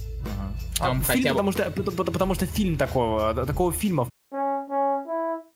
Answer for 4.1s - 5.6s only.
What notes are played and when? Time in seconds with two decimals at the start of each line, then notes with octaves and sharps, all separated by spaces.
4.33 C#4
4.70 C#4
5.07 E4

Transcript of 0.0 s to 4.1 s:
Там А, хотя фильм, бы- потому, что, потому, потому что фильм такого, такого фильма, в